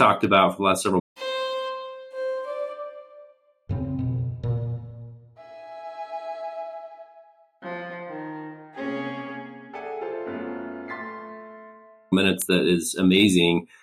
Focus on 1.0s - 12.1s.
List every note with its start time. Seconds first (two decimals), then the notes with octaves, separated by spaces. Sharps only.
1.17 C5
2.12 C5
2.46 D5
3.69 F#2 C#3 C4
3.99 F2 B2
4.43 A#2
5.37 E5 G#5
7.62 F3
8.09 D#3
8.74 C3 A#3 C#4 G#4
9.73 G#4 A4 D5 E5 F#5 G#5
10.01 F4 A4 C5
10.26 F#2 A3 B3 F4
10.88 A3 C6 A6 B6 C7